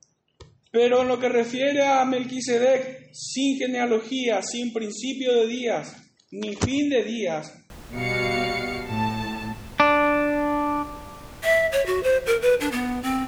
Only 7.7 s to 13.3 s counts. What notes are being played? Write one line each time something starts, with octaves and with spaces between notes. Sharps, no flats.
B2 G3 F#4 F5 C#7
A2 A5
D4
E5
C#5
F#4
C5
A#4
B4
D4
B3
C4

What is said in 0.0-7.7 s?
pero en lo que refiere a Melquisedec, sin genealogía, sin principio de días, ni fin de días,